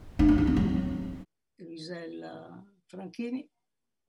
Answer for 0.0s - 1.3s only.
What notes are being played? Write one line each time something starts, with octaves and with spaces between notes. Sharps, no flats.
D#4
D4
E4
C4
F#3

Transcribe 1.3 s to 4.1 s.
Luisella Franchini